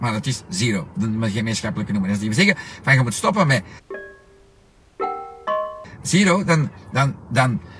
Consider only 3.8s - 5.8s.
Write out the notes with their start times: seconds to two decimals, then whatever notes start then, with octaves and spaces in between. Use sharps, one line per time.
3.90 G4 D5
5.00 G4 A#4 F#5 G5
5.47 D#5 C6 C#6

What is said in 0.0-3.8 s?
Maar het is zero. Met gemeenschappelijke nummer. En als die zeggen van je moet stoppen met